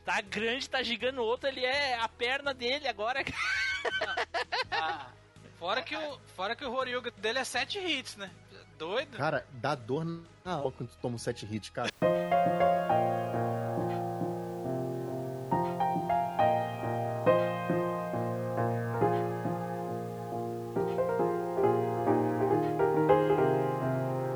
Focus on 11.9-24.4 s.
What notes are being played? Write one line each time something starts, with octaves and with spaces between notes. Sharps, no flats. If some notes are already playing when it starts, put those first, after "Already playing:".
F3 C5 D#5
C#5 F5
F3
C#5 F5
A#2 D#5 G5
A#2
F3
F3
C3
C3
F3 G5 A#5
G5 A#5
F3
F5 G#5
A#2 D#5 G5
A#2
F3 C5 D#5
F3
A#2
A#2
A#4
F3 F4 G#4
F3
A#2
A#2
F3 G4 A#4
C5
A#4
F3 F4 G#4
G4
A#2 F4 G#4
F4
A#2 D#4 G4
G4
D#3 F4 G#4
G4 A#4
D#3 A#4
G#4 C5
G#4
C3 G4 A#4
C3